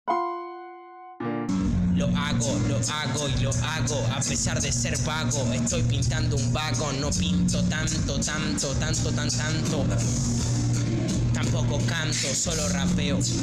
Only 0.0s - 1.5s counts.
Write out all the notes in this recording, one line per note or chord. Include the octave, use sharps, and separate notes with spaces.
F4 F5 F#5 B5 C6
A#2 D3 A#3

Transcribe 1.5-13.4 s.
Lo hago, lo hago y lo hago, a pesar de ser vago, estoy pintando un vago, no pinto tanto, tanto, tanto, tan, tanto. Tampoco canto, solo rapeo.